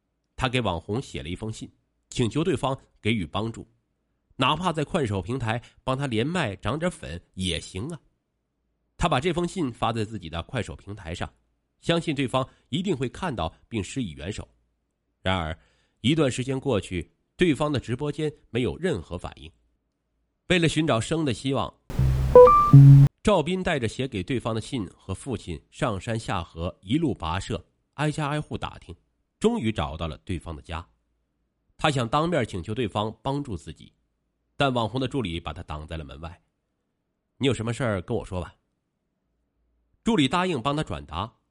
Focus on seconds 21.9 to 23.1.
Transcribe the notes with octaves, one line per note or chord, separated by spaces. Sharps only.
C2
B4
D6
C#3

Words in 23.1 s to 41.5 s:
赵斌带着写给对方的信和父亲上山下河，一路跋涉，挨家挨户打听，终于找到了对方的家。他想当面请求对方帮助自己，但网红的助理把他挡在了门外。你有什么事儿跟我说吧。助理答应帮他转达，